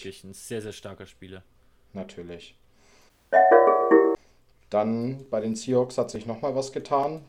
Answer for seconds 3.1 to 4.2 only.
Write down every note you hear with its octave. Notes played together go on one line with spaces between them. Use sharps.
C#5 D#5 E5 F#5
F4 G#4 A#4 C#5 D5 F5
G#4
E4 G4 A#4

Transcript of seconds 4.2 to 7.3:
Dann bei den Seahawks hat sich nochmal was getan.